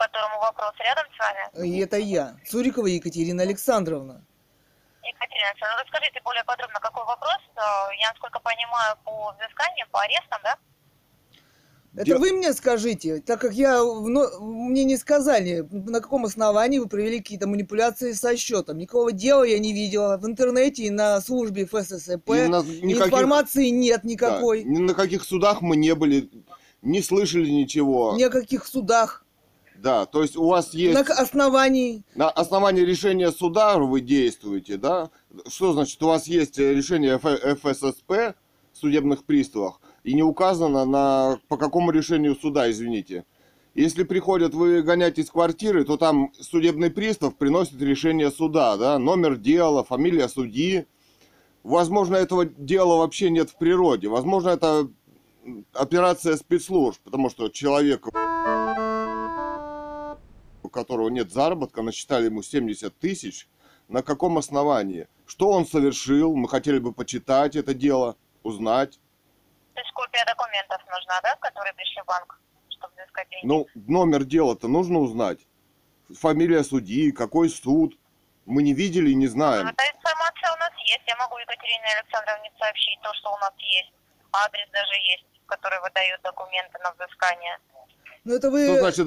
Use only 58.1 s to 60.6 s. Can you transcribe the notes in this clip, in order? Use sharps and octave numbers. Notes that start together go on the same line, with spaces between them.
E4 A4
A3 D5
G5
A3 E5
E4
D4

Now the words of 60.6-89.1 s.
у которого нет заработка, насчитали ему 70 тысяч. На каком основании? Что он совершил? Мы хотели бы почитать это дело, узнать. То есть копия документов нужна, да, которые пришли в банк, деньги? Ну, номер дела-то нужно узнать. Фамилия судьи, какой суд. Мы не видели и не знаем. Эта информация у нас есть. Я могу Екатерине Александровне сообщить то, что у нас есть. Адрес даже есть, который выдает документы на взыскание. Ну это вы... Что значит